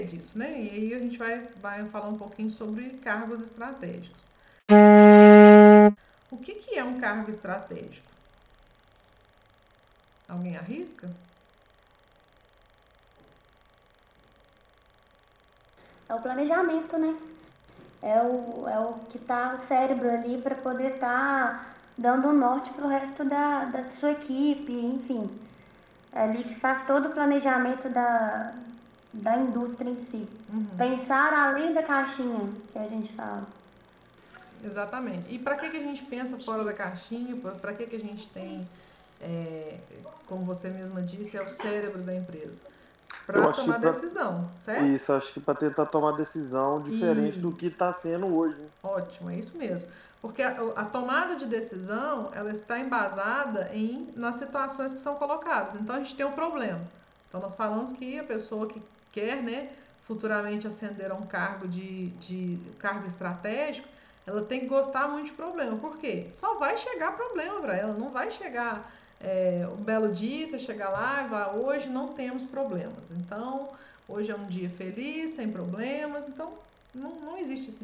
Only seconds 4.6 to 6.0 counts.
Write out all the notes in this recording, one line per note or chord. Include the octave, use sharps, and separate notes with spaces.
G#3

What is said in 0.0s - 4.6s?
disso? Né? E aí a gente vai, vai falar um pouquinho sobre cargos estratégicos.